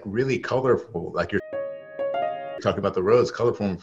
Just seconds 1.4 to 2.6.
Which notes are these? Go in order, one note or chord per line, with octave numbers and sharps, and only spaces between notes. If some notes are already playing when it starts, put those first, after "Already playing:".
Already playing: D#5
C#5
C#5
F5
D#5